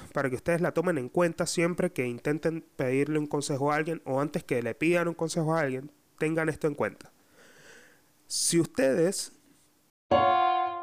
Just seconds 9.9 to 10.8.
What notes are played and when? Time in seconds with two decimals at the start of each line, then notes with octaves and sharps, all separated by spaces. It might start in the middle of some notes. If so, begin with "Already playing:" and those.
10.11 F4 C#5 F#5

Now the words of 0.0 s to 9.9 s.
para que ustedes la tomen en cuenta siempre que intenten pedirle un consejo a alguien o antes que le pidan un consejo a alguien, tengan esto en cuenta. Si ustedes